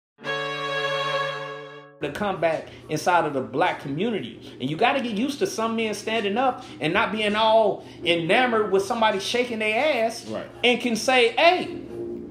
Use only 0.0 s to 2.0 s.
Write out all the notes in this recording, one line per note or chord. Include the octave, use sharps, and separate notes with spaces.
D3 C#5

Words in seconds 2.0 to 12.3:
to come back inside of the black community. And you got to get used to some men standing up and not being all enamored with somebody shaking their ass right. and can say, hey,